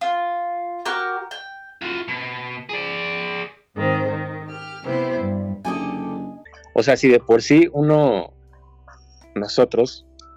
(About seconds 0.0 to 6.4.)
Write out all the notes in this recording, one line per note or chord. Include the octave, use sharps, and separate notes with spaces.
F4
F#4 G4 A#4 G5
G5
F4 F#4
B2
G#4 D5
G#2 D#3 C4 C5
D#3
G4 F6
C3 B3 E4 G4 C5
G2
F#1 D3 D4 G4 A4 D#5 G#5